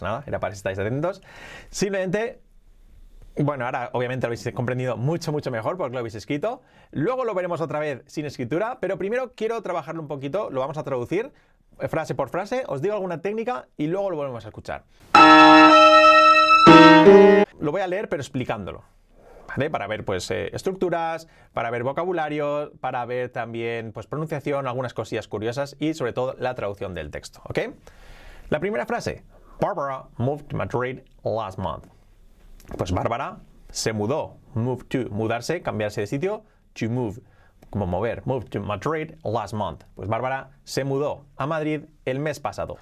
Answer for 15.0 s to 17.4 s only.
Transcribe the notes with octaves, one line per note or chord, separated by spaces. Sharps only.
D#3 G#5 E6
D#5
E3 D#4
G3 G#3